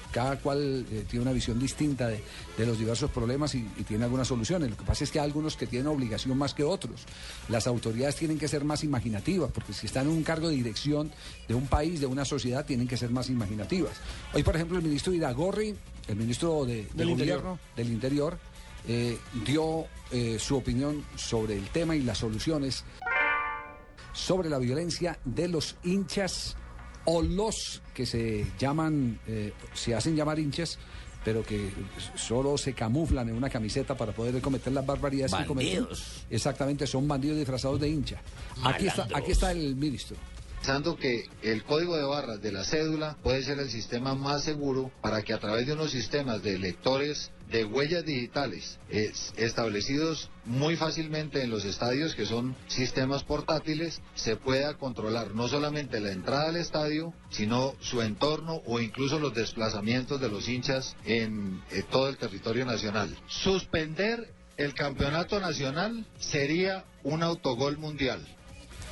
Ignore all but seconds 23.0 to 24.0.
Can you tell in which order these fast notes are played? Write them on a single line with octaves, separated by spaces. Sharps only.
F#5 A#4 C5 D5 D4